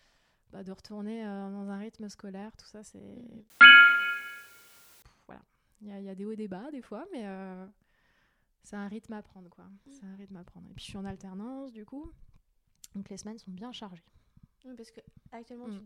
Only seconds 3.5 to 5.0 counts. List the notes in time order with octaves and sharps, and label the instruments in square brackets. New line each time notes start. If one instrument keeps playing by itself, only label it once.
[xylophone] F6 G#6 C#7 D#7 F#7